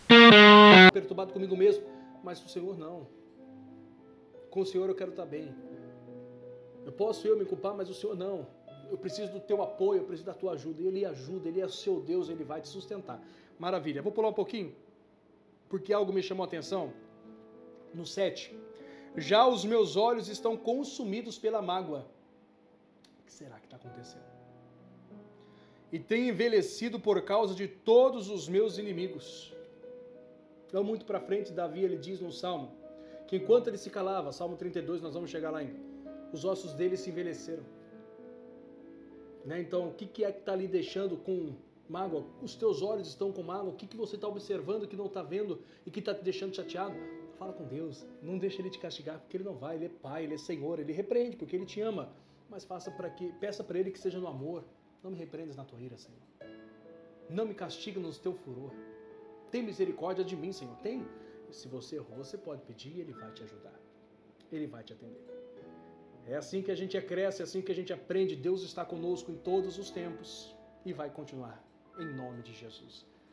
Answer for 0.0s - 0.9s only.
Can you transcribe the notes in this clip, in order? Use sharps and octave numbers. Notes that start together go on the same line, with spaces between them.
A#3
G#3
F#3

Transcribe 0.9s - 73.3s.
perturbado comigo mesmo, mas o Senhor não. Com o Senhor eu quero estar bem. Eu posso eu me culpar, mas o Senhor não. Eu preciso do teu apoio, eu preciso da tua ajuda. Ele ajuda, ele é seu Deus, ele vai te sustentar. Maravilha. Vou pular um pouquinho, porque algo me chamou a atenção. No 7. Já os meus olhos estão consumidos pela mágoa. O que será que está acontecendo? E tenho envelhecido por causa de todos os meus inimigos. Então, muito para frente, Davi ele diz no Salmo que enquanto ele se calava, Salmo 32, nós vamos chegar lá ainda, os ossos dele se envelheceram. Né? Então, o que, que é que está ali deixando com mágoa? Os teus olhos estão com mágoa? O que, que você está observando que não está vendo e que está te deixando chateado? Fala com Deus, não deixa ele te castigar, porque ele não vai, ele é pai, ele é Senhor, ele repreende, porque ele te ama. Mas faça para que, peça para ele que seja no amor. Não me repreendas na tua ira, Senhor. Não me castiga no teu furor. Tem misericórdia de mim, Senhor. Tem. Se você errou, você pode pedir e ele vai te ajudar. Ele vai te atender. É assim que a gente cresce, é assim que a gente aprende. Deus está conosco em todos os tempos e vai continuar, em nome de Jesus.